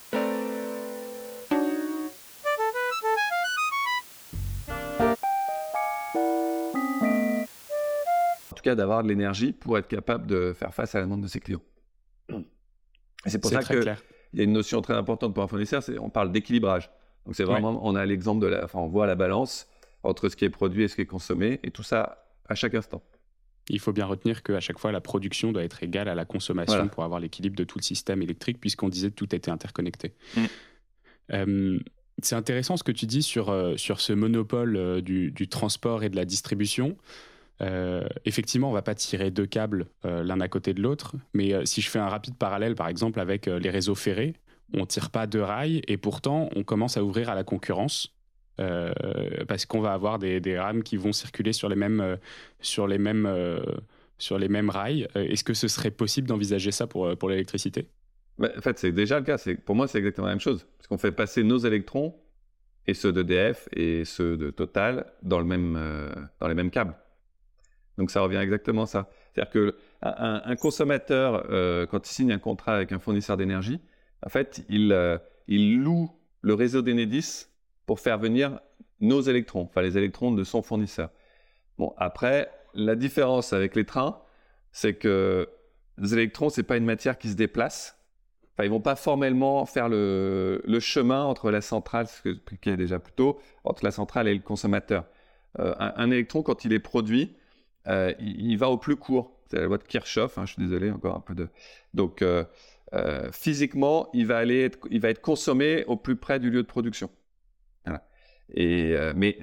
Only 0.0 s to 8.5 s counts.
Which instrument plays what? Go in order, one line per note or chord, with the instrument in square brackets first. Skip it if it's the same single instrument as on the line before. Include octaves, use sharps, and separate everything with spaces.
[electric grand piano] A3 C4 D5 [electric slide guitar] B4 A#5
[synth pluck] D4 [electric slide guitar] D#4 [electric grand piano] F#4 C#5
[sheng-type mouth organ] D5
A4
B4
E6
A4
G#5
F5
F#6
D#6
C#6
B5
[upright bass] F#1 C#2
[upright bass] E1 E3 [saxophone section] C3 A#3 D4
[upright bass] F#2 A#2 [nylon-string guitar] A#3 [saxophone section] D4 G4 [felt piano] A#4 E5 F5
[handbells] G5
D#5
F5 G#5 D6 C#7
E4 A#4 D5 F#5
C4 C#4 D#6 B6
A3 B3 D#5 B6 D7
[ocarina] D5
F5